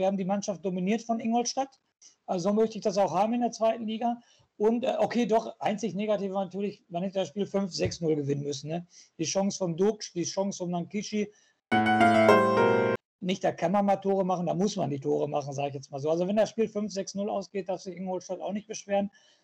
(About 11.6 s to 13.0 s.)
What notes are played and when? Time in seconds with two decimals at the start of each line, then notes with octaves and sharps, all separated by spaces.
11.72 A2 F#5
11.86 F#5
12.00 A2 F5
12.14 E5
12.29 G3 C5
12.57 B2 A#4